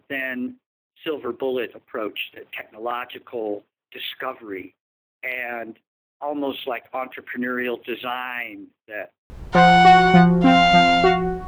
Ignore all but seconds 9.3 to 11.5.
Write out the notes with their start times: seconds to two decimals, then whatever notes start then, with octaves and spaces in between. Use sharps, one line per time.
9.55 F3 F#5
9.85 F#4
10.14 F3
10.44 C4 F5
10.73 F3
11.04 F#4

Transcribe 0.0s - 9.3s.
than silver bullet approach, the technological discovery, and almost like entrepreneurial design that